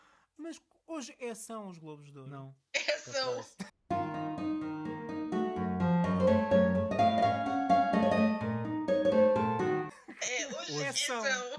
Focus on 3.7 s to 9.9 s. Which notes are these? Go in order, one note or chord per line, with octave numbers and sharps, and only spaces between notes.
D#3 F4
D#4
D#4
D#3
A#3
D#4
A3 F#4
F#2
F3
F#2 D#5
C5
A3 C#5
F#2 C#5
A3
D#5
A2 F5
D#5
C#4 F5
C#4 F#5
C#4 F5
A3 D#5
C#5
D#5
A3
A#2
D#4
D#4 C#5
C#5
A3 C5
A#2 A4
D#3 F#4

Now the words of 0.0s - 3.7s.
Mas hoje é são os Globos de Ouro. Não. É são.